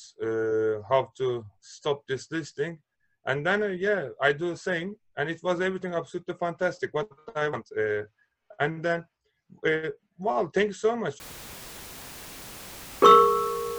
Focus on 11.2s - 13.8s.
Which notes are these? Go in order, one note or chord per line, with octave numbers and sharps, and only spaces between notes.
G#4 A#4 C#6 E6